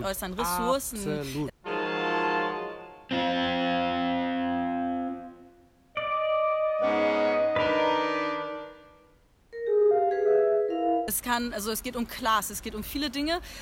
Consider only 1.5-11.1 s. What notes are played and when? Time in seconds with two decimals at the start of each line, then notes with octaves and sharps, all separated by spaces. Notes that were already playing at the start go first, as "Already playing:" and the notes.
1.66 D#3 F3 F#3 G#3 F4 A5
3.11 C4 F4
5.97 D5 D#5
6.82 G#2 B3 C#4
7.56 D#3 D4 B4 A#5
9.53 A#4
9.67 G4 G#4
9.91 F5
10.11 G#4 B4
10.25 E5
10.68 E4 A#4 F5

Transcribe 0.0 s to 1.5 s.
sich äußern, Ressourcen. Absolut.